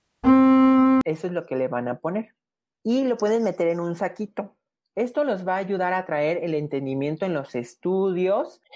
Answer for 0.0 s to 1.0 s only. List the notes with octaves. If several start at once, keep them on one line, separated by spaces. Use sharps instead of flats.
C4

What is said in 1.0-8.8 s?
Eso es lo que le van a poner. Y lo pueden meter en un saquito. Esto los va a ayudar a traer el entendimiento en los estudios.